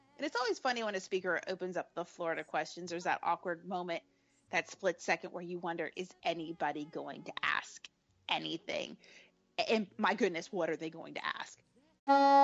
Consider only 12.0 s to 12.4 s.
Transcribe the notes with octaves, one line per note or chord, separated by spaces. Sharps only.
C#4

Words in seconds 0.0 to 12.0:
And it's always funny when a speaker opens up the floor to questions. There's that awkward moment, that split second where you wonder, is anybody going to ask anything? And my goodness, what are they going to ask?